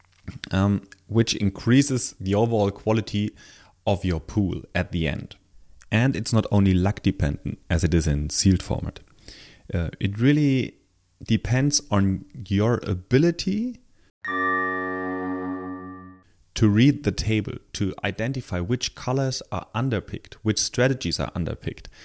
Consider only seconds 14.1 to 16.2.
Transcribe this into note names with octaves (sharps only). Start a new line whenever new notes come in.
F#2 D6 A6 A#6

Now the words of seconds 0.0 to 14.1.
um, which increases the overall quality of your pool at the end. And it's not only luck dependent as it is in sealed format. Uh, it really depends on your ability